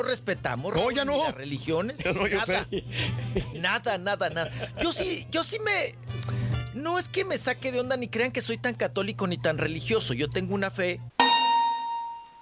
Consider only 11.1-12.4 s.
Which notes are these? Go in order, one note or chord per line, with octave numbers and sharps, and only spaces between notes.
A#5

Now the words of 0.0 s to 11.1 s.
respetamos No, ya no. las religiones. Ya no, yo nada. sé. Nada, nada, nada. Yo sí, yo sí me. No es que me saque de onda ni crean que soy tan católico ni tan religioso. Yo tengo una fe